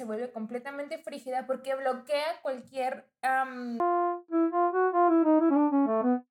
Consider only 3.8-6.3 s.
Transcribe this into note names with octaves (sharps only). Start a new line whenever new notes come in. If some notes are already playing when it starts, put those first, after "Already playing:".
Already playing: F4
E4
F4
F#4
F4
E4
D#4
E4
C#4
D4
C#4
A3
B3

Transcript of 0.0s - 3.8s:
vuelve completamente frígida porque bloquea cualquier